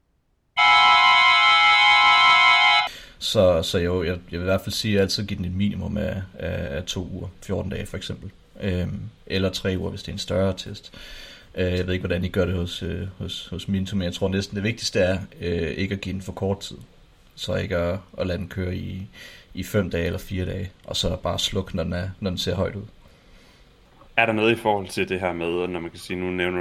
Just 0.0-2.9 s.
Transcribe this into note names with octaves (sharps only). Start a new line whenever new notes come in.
F5 F#5 G#5 B5 C6 E6